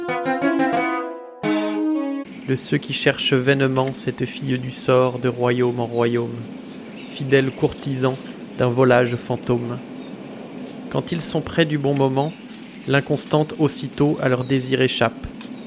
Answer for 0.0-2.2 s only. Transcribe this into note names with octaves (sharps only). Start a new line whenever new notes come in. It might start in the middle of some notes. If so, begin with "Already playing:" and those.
Already playing: F4
B3
C4
C#4 E4
C4
A#3
B3
G#3 D#4
C#4